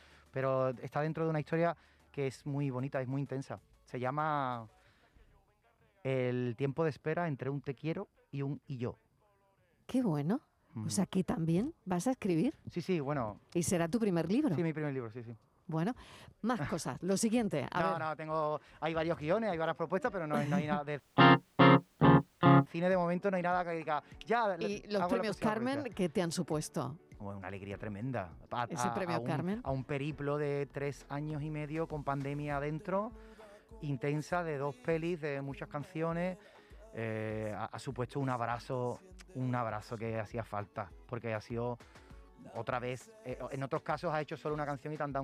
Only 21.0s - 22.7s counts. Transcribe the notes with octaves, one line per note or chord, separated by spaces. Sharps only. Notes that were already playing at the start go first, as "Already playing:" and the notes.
C#3 F3 C4 F4 A#4
C#3 F3 C4 F4 A#4
D#2 C#3 F3
C#3 F3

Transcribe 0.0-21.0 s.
Pero está dentro de una historia que es muy bonita, es muy intensa. Se llama El tiempo de espera entre un te quiero y un y yo. Qué bueno. O sea, que también vas a escribir Sí, sí, bueno, y será tu primer libro. sí, mi primer libro, sí, sí. Bueno, más cosas. Lo siguiente, a no, ver. no, tengo, hay varios guiones, hay varias propuestas, pero no, hay- no hay nada, de